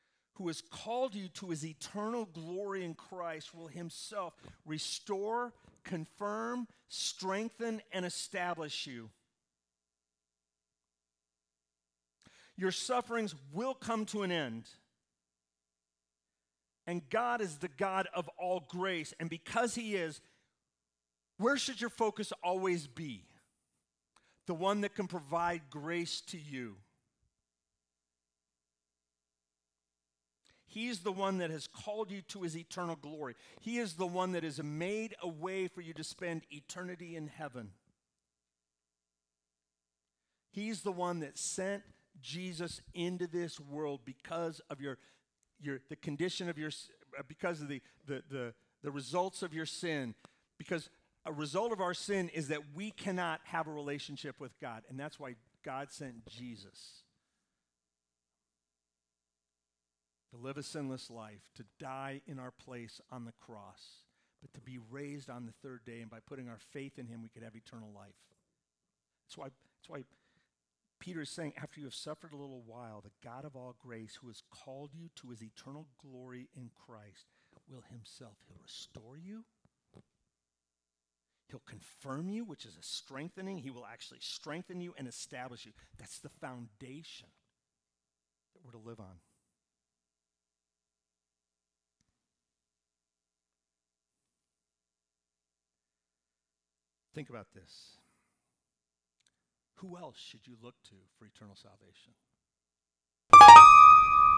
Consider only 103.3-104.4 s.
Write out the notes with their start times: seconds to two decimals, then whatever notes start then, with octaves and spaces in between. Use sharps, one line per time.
103.33 D6
103.41 G#5
103.48 A#5
103.56 D#6